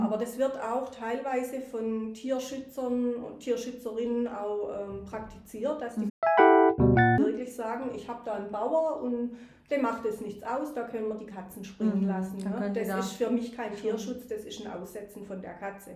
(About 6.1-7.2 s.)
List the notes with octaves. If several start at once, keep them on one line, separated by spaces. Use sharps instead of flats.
E5 G#5
E4 G4 A4 F#5 G5 B5
D2 B2 G3
A#2 F#5 A6